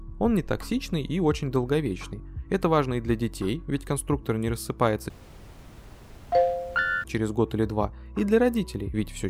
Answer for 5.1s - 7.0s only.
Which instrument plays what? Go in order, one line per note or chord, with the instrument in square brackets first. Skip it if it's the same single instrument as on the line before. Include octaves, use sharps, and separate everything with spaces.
[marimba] C5 F5
[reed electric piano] F6 F#6 A6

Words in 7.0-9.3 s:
через год или два, и для родителей, ведь все